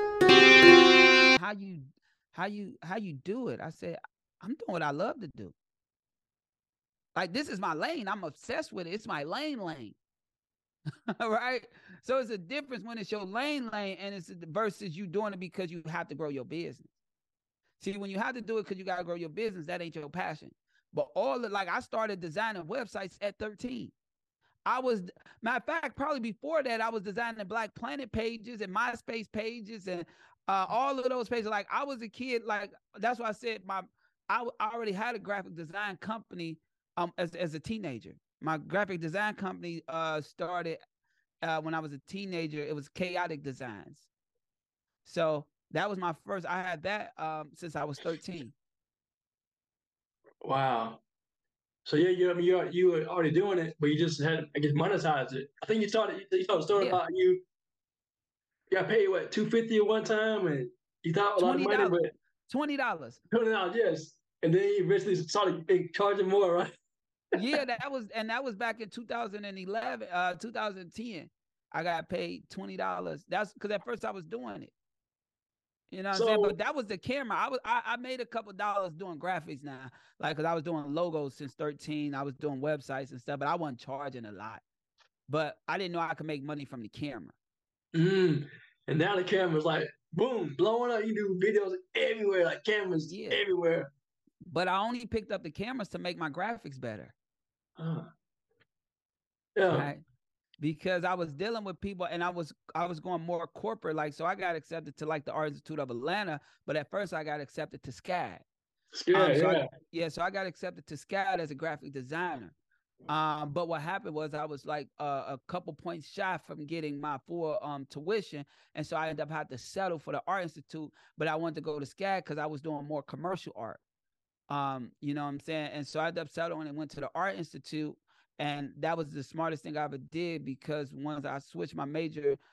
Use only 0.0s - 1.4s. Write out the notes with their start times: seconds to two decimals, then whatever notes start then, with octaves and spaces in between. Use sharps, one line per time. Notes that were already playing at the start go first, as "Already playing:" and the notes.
Already playing: G#4
0.21 F#4
0.29 C4 G4
0.62 F4
0.68 F#4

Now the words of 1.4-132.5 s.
How you how you how you do it? I said, I'm doing what I love to do. Like this is my lane. I'm obsessed with it. It's my lane lane. right? So it's a difference when it's your lane lane and it's versus you doing it because you have to grow your business. See, when you have to do it because you got to grow your business, that ain't your passion. But all the like I started designing websites at 13. I was matter of fact, probably before that, I was designing Black Planet pages and MySpace pages and uh, all of those pages. Like I was a kid, like that's why I said my I, I already had a graphic design company um as as a teenager. My graphic design company uh started uh when I was a teenager. It was Chaotic Designs. So that was my first. I had that um since I was 13. Wow. So yeah, you I mean you you were already doing it, but you just had I guess monetized it. I think you started you told a story yeah. about you got paid what two fifty at one time, and you thought a lot of money, but twenty dollars. Twenty dollars, yes. And then you eventually started charging more, right? Yeah, that was and that was back in 2011, uh 2010. I got paid twenty dollars. That's because at first I was doing it. You know what so, I'm saying? But that was the camera. I was I, I made a couple dollars doing graphics now, like because I was doing logos since 13. I was doing websites and stuff, but I wasn't charging a lot. But I didn't know I could make money from the camera. Mm. And now the camera's like boom, blowing up. You do videos everywhere, like cameras yeah. everywhere. But I only picked up the cameras to make my graphics better. Uh, yeah. Right? because I was dealing with people and I was I was going more corporate like so I got accepted to like the Art Institute of Atlanta but at first I got accepted to SCAD. SCAD, um, so yeah. I, yeah, so I got accepted to SCAD as a graphic designer. Um, but what happened was I was like uh, a couple points shy from getting my full um tuition, and so I ended up having to settle for the Art Institute. But I wanted to go to SCAD because I was doing more commercial art. Um, you know what I'm saying? And so I ended up settling and went to the Art Institute and that was the smartest thing I ever did because once I switched my major